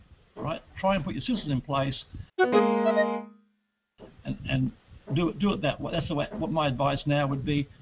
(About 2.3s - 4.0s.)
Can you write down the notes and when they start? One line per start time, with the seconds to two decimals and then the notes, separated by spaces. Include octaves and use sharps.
2.38 F#4
2.43 B3
2.52 G#3 A#3 G#4
2.85 E5
2.96 D#5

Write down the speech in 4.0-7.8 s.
and, and do it do it that way. That's the way. What my advice now would be: